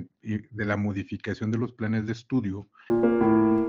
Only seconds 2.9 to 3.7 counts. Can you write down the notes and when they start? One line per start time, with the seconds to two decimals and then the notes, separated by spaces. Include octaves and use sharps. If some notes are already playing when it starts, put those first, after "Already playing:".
Already playing: A#2
3.03 A#3
3.21 A2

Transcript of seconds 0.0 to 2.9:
de la modificación de los planes de estudio